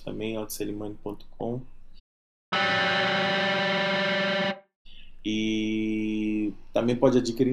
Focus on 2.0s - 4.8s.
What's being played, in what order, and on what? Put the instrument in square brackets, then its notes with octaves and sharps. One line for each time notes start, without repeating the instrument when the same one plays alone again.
[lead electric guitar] F#3 G3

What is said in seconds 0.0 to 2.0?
também, otselimani.com.